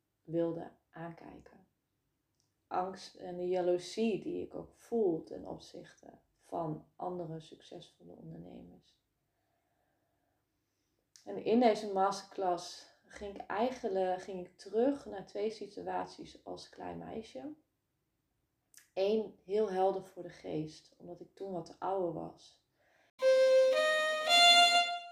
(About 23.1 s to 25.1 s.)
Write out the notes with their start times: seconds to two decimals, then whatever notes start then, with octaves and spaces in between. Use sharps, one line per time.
23.21 C5
23.74 D#5
24.28 F5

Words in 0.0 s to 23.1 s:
wilde aankijken. Angst en de jaloezie die ik ook voel ten opzichte van andere succesvolle ondernemers. En in deze masterclass ging ik eigenlijk ging ik terug naar twee situaties als klein meisje. Eén heel helder voor de geest, omdat ik toen wat ouder was.